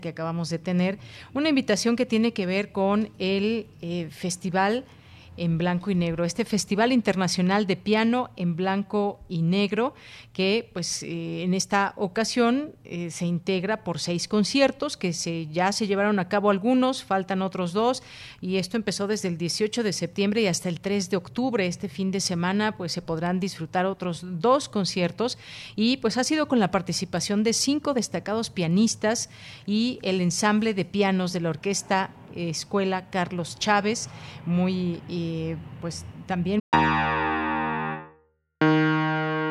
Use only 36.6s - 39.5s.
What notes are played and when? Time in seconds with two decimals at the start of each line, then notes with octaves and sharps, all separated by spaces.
36.73 D#2 A#5
38.61 D#3